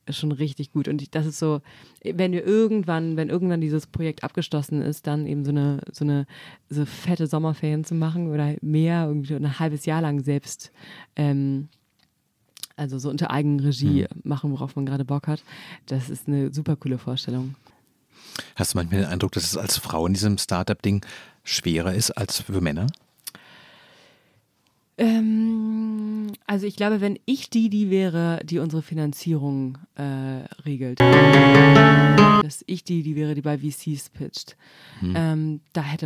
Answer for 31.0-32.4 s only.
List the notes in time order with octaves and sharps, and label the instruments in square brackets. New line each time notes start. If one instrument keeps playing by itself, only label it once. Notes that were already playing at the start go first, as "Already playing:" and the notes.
Already playing: [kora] B2 [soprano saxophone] C#4
[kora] D3
C#3
D3
A3
G#3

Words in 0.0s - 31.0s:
schon richtig gut. Und das ist so, wenn wir irgendwann, wenn irgendwann dieses Projekt abgeschlossen ist, dann eben so eine, so eine, so fette Sommerferien zu machen oder mehr, irgendwie ein halbes Jahr lang selbst, ähm, also so unter Eigenregie mhm. machen, worauf man gerade Bock hat. Das ist eine super coole Vorstellung. Hast du manchmal den Eindruck, dass es als Frau in diesem Startup-Ding schwerer ist als für Männer? Ähm, also ich glaube, wenn ich die, die wäre, die unsere Finanzierung äh, regelt,